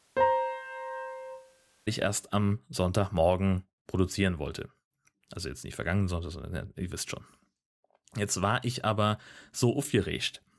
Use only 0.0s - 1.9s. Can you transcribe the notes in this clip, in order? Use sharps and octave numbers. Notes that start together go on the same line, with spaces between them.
C5 A#5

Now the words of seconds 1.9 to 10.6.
ich erst am Sonntagmorgen produzieren wollte. Also jetzt nicht vergangen, sondern ihr wisst schon. Jetzt war ich aber so aufgeregt